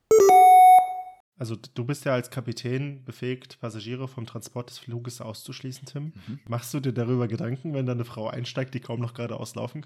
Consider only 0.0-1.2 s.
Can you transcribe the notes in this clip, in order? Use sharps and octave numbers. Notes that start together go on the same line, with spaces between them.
A4
G4
F#5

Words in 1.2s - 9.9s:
Also du bist ja als Kapitän befähigt, Passagiere vom Transport des Fluges auszuschließen, Tim. Mhm. Machst du dir darüber Gedanken, wenn da eine Frau einsteigt, die kaum noch geradeaus laufen